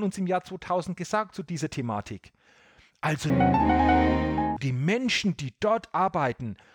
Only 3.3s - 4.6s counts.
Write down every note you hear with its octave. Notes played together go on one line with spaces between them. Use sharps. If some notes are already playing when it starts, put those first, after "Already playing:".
Already playing: E2 C3 D#3 F#3 C#4
F#5
A5
D#2 D#3 A3 C4 D#4 G#5
F#5
G#5
F#5
G#5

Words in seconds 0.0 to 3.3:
uns im Jahr 2000 gesagt zu dieser Thematik? Also